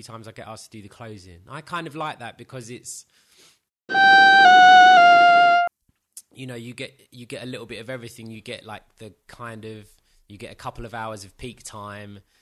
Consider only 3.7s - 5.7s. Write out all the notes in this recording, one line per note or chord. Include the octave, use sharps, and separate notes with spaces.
G5
F#5
F5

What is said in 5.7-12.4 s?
you know, you get you get a little bit of everything. You get like the kind of you get a couple of hours of peak time,